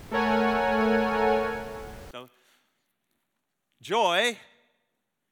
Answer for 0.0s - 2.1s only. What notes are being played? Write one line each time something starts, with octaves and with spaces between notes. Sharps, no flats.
A3 A4 A#4 C#5 F#5 G#5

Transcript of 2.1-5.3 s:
Now, joy,